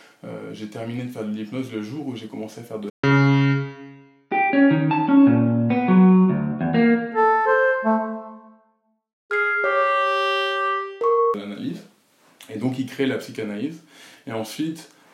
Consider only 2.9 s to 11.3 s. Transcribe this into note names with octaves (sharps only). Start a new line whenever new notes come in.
C#3
G4
C#4
D#3
A5
C#4
A#2
B3
F#3
D2
E2
A#3
A4
C5
A3
G#4 F6 C7
G4 C#5
A#4 C#6